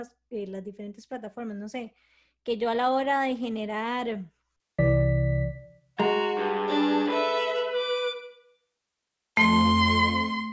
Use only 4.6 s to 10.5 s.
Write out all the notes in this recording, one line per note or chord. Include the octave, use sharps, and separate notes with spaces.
C2 C3 E3 D5 B6
G#3 F#4 A#5
G2
D4 G#4
A4 B4 E5
D6
F2 A3 C6